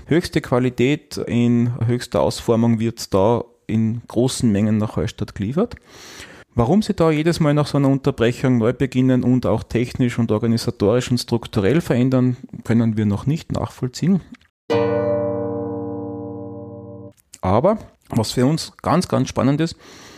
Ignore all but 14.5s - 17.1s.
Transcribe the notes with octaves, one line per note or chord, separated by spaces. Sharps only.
G2 A#2 D4 A#4 B4